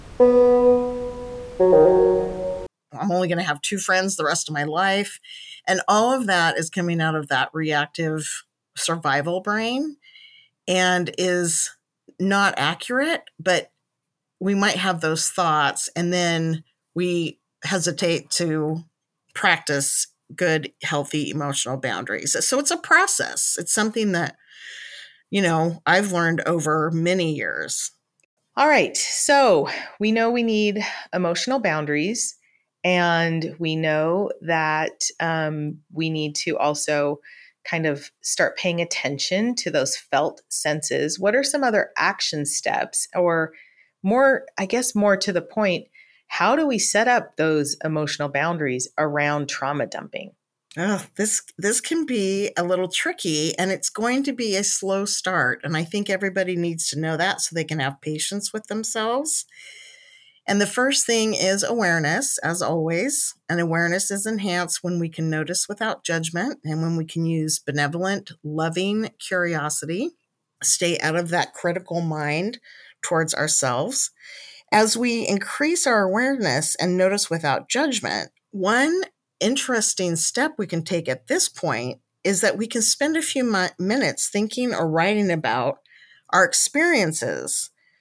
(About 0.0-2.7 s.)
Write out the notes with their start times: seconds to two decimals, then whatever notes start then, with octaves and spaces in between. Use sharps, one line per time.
0.20 B3
1.60 F#3
1.73 D#3
1.85 F#3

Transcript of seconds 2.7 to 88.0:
I'm only going to have two friends the rest of my life." And all of that is coming out of that reactive survival brain and is not accurate, but we might have those thoughts and then we hesitate to practice good, healthy emotional boundaries. So it's a process. It's something that, you know, I've learned over many years. All right. So we know we need emotional boundaries, and we know that um, we need to also kind of start paying attention to those felt senses. What are some other action steps, or more, I guess, more to the point, how do we set up those emotional boundaries around trauma dumping? Oh, this this can be a little tricky and it's going to be a slow start and I think everybody needs to know that so they can have patience with themselves. And the first thing is awareness as always. And awareness is enhanced when we can notice without judgment and when we can use benevolent, loving curiosity, stay out of that critical mind towards ourselves as we increase our awareness and notice without judgment, one interesting step we can take at this point is that we can spend a few mi- minutes thinking or writing about our experiences